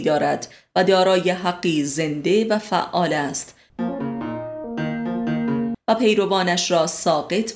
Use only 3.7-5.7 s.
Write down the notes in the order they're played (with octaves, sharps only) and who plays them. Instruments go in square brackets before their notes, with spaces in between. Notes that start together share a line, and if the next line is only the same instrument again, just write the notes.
[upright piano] F3 [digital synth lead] A#3
[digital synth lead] C#4
[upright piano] C#3 [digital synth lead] A#3
[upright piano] A#2 [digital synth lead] D#4
[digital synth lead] A#3
[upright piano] D#3
F3
D#3
C#3